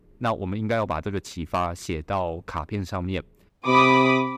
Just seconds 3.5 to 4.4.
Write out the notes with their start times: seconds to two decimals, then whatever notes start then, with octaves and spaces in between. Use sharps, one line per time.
3.67 C3 B5 D6 D#6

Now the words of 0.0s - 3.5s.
那我们应该要把这个启发写到卡片上面，